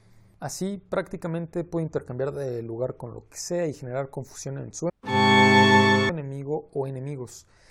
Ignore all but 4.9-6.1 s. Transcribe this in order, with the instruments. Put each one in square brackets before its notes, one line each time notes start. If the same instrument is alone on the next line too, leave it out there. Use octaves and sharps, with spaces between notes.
[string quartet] G#2 C3 A5 C#6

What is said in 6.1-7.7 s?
enemigo o enemigos,